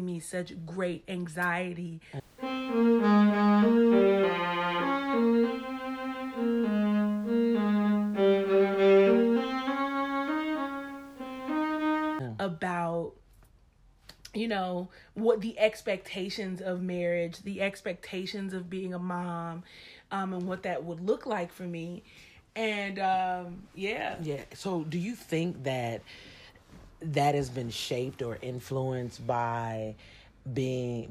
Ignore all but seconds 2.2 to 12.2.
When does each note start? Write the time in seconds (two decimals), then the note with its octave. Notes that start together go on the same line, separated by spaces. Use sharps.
2.41 C4
2.72 A#3
3.01 G#3
3.32 G#3
3.62 A#3
3.92 G3
4.23 F3
4.83 C#4
5.13 A#3
5.44 C4
6.34 A#3
6.64 G#3
7.25 A#3
7.55 G#3
8.15 G3
8.46 G3
8.76 G3
9.07 A#3
9.36 C4
9.67 C#4
10.27 D#4
10.57 C#4
11.18 C4
11.48 D#4
11.79 D#4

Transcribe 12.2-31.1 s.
about you know what the expectations of marriage the expectations of being a mom um and what that would look like for me and um yeah Yeah. So, do you think that that has been shaped or influenced by being